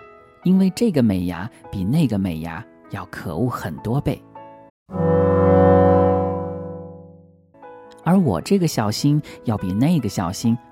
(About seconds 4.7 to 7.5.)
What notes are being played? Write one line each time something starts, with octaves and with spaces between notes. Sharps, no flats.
F#2 E3